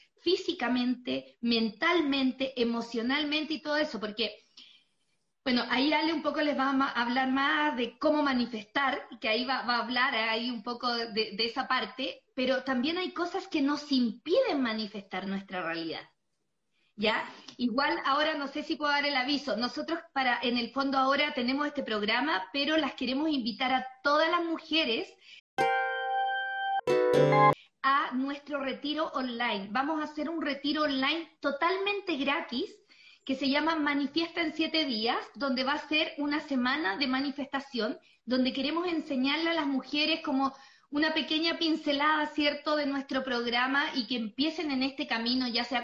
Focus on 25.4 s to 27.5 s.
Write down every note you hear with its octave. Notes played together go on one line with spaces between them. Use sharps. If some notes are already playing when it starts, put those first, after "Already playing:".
A#4 C5 G5
D#4 F#4 A4 B4
D3 G3 C4
G#5 C6